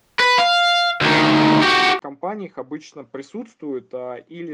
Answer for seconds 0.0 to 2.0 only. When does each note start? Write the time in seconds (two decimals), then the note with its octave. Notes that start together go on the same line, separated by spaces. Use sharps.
0.19 B4
0.38 F5
1.01 D2 D#3
1.62 F#4 G4